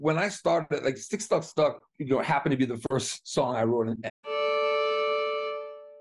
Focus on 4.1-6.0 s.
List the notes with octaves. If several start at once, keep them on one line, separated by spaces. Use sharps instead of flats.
A4 D5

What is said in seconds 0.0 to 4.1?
when I started, like Stick Stuck Stuck, you know, happened to be the first song I wrote,